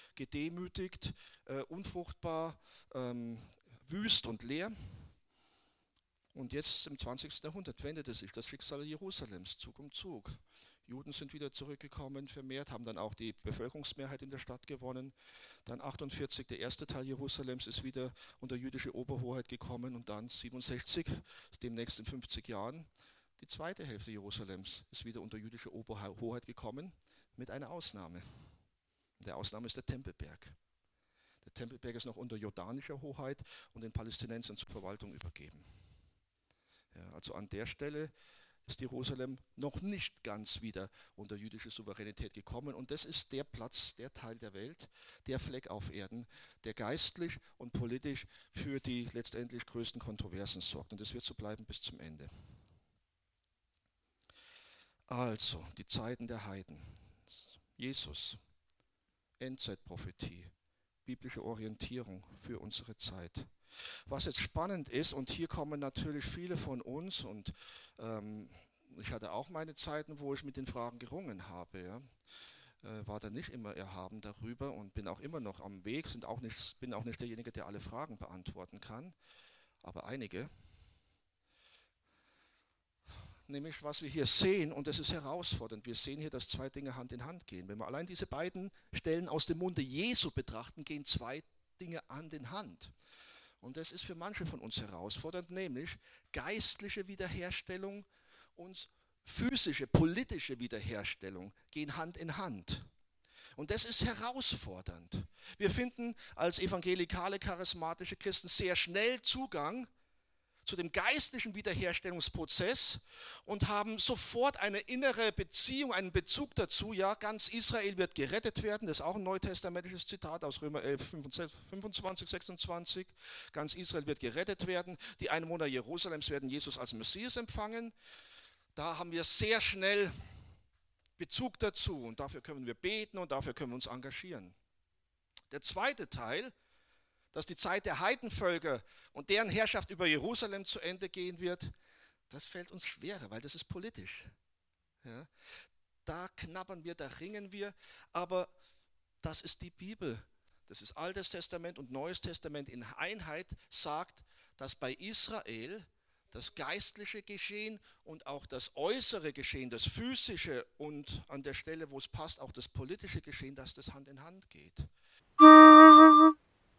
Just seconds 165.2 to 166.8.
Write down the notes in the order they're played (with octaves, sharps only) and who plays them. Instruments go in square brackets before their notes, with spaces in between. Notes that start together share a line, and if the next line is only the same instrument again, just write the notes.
[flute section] D#4 D6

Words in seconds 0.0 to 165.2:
gedemütigt, äh, unfruchtbar, ähm, wüst und leer. Und jetzt im 20. Jahrhundert wendete sich das Schicksal Jerusalems Zug um Zug. Juden sind wieder zurückgekommen, vermehrt, haben dann auch die Bevölkerungsmehrheit in der Stadt gewonnen. Dann 48, der erste Teil Jerusalems ist wieder unter jüdische Oberhoheit gekommen und dann 67, demnächst in 50 Jahren, die zweite Hälfte Jerusalems ist wieder unter jüdische Oberhoheit gekommen, mit einer Ausnahme. Der Ausnahme ist der Tempelberg. Der Tempelberg ist noch unter jordanischer Hoheit und den Palästinensern zur Verwaltung übergeben. Ja, also an der Stelle ist Jerusalem noch nicht ganz wieder unter jüdische Souveränität gekommen. Und das ist der Platz, der Teil der Welt, der Fleck auf Erden, der geistlich und politisch für die letztendlich größten Kontroversen sorgt. Und das wird so bleiben bis zum Ende. Also, die Zeiten der Heiden. Jesus, Endzeitprophetie, biblische Orientierung für unsere Zeit. Was jetzt spannend ist, und hier kommen natürlich viele von uns, und ähm, ich hatte auch meine Zeiten, wo ich mit den Fragen gerungen habe. Ja. Äh, war da nicht immer erhaben darüber und bin auch immer noch am Weg, sind auch nicht, bin auch nicht derjenige, der alle Fragen beantworten kann, aber einige. Nämlich, was wir hier sehen, und das ist herausfordernd, wir sehen hier, dass zwei Dinge Hand in Hand gehen. Wenn wir allein diese beiden Stellen aus dem Munde Jesu betrachten, gehen zwei Dinge Hand in Hand. Und das ist für manche von uns herausfordernd, nämlich geistliche Wiederherstellung und physische, politische Wiederherstellung gehen Hand in Hand. Und das ist herausfordernd. Wir finden als evangelikale, charismatische Christen sehr schnell Zugang zu dem geistlichen Wiederherstellungsprozess und haben sofort eine innere Beziehung, einen Bezug dazu. Ja, ganz Israel wird gerettet werden. Das ist auch ein neutestamentliches Zitat aus Römer 11, 25, 26. Ganz Israel wird gerettet werden. Die Einwohner Jerusalems werden Jesus als Messias empfangen. Da haben wir sehr schnell Bezug dazu und dafür können wir beten und dafür können wir uns engagieren. Der zweite Teil dass die Zeit der Heidenvölker und deren Herrschaft über Jerusalem zu Ende gehen wird, das fällt uns schwerer, weil das ist politisch. Ja, da knabbern wir, da ringen wir, aber das ist die Bibel. Das ist Altes Testament und Neues Testament in Einheit sagt, dass bei Israel das geistliche Geschehen und auch das äußere Geschehen, das physische und an der Stelle, wo es passt, auch das politische Geschehen, dass das Hand in Hand geht.